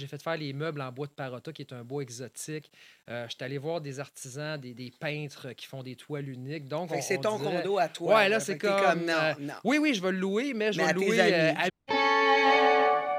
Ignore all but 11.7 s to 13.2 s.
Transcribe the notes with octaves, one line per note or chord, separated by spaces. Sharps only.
C#4 A4
D5 F#5